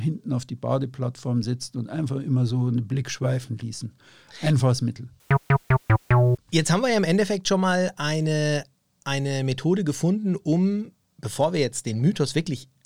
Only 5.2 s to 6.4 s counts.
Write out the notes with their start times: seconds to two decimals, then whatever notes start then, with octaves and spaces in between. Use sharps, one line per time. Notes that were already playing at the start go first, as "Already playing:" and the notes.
5.31 C#3
5.50 C#3
5.70 C3
5.90 A2
6.11 B2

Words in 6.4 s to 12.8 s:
Jetzt haben wir ja im Endeffekt schon mal eine, eine Methode gefunden, um, bevor wir jetzt den Mythos wirklich